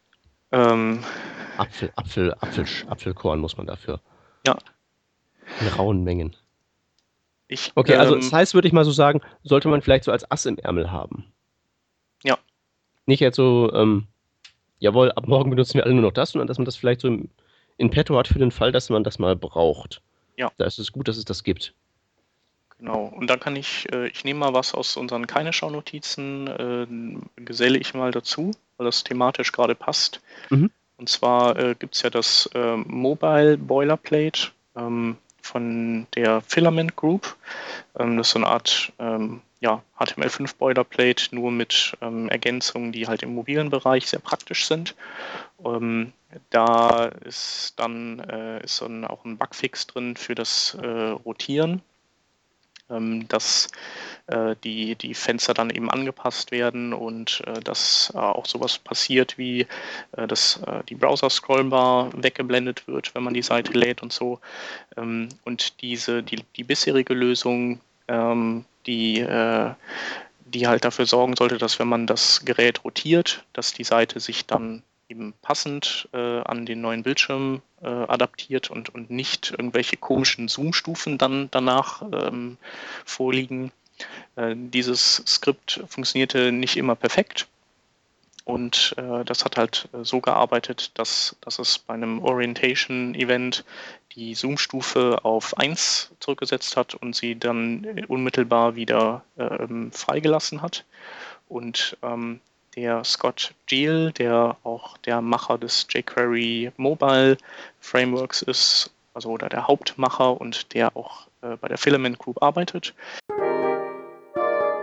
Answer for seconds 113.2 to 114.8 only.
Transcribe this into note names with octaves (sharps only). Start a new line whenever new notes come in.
G#4
D#3 G3 C4 F4 G4 A#4
G4
G#3 D#4 F4 A#4 D5
G#4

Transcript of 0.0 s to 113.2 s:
Ähm, Apfel, Apfel, Apfel, Apfelkorn muss man dafür. Ja. In rauen Mengen. Ich, okay, also ähm, das heißt, würde ich mal so sagen, sollte man vielleicht so als Ass im Ärmel haben. Ja. Nicht jetzt so, ähm, jawohl, ab morgen benutzen wir alle nur noch das, sondern dass man das vielleicht so im, in petto hat für den Fall, dass man das mal braucht. Ja. Da ist es gut, dass es das gibt. Genau, und dann kann ich, äh, ich nehme mal was aus unseren Keine-Schau-Notizen, äh, geselle ich mal dazu, weil das thematisch gerade passt. Mhm. Und zwar äh, gibt es ja das äh, Mobile Boilerplate ähm, von der Filament Group. Ähm, das ist so eine Art ähm, ja, HTML5 Boilerplate, nur mit ähm, Ergänzungen, die halt im mobilen Bereich sehr praktisch sind. Ähm, da ist dann, äh, ist dann auch ein Bugfix drin für das äh, Rotieren, dass äh, die, die Fenster dann eben angepasst werden und äh, dass äh, auch sowas passiert wie, dass die Browser-Scrollbar weggeblendet wird, wenn man die Seite lädt und so. Ähm, und diese, die, die bisherige Lösung, ähm, die die halt dafür sorgen sollte, dass wenn man das Gerät rotiert, dass die Seite sich dann eben passend äh, an den neuen Bildschirm äh, adaptiert und, und nicht irgendwelche komischen Zoom-Stufen dann danach ähm, vorliegen. Äh, dieses Skript funktionierte nicht immer perfekt und äh, das hat halt äh, so gearbeitet, dass, dass es bei einem Orientation-Event die Zoom-Stufe auf 1 zurückgesetzt hat und sie dann unmittelbar wieder ähm, freigelassen hat. Und ähm, der Scott Giel, der auch der Macher des jQuery Mobile Frameworks ist, also oder der Hauptmacher und der auch äh, bei der Filament Group arbeitet.